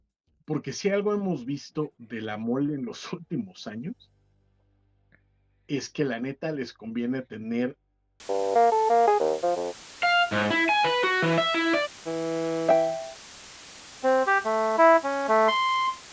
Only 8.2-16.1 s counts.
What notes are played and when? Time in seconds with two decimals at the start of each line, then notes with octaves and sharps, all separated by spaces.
8.29 G2
8.55 A#3
8.72 A4
8.90 A#3
9.07 G#4
9.20 D#2
9.43 F3
9.56 F2
10.03 F5
10.32 G#2
10.50 E4
10.69 G#5
10.84 B4
11.04 F#4
11.22 E3
11.38 E5
11.54 E4
11.73 D5
12.07 E3
12.68 E5 G5
14.03 C4
14.27 G4
14.45 A3
14.78 E4
15.04 C#4
15.28 A3
15.48 C6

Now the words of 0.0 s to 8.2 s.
porque si algo hemos visto de la mole en los últimos años, es que la neta les conviene tener,